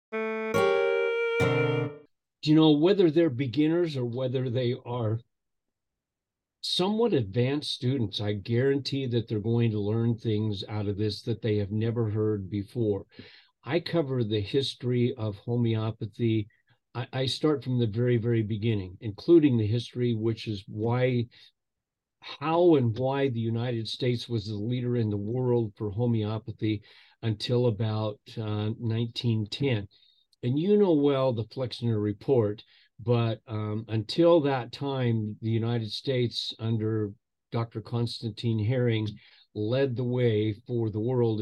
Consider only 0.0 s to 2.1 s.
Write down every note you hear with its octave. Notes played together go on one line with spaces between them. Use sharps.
A3
G4 G#4 A#4 C#5
B2 D3 C4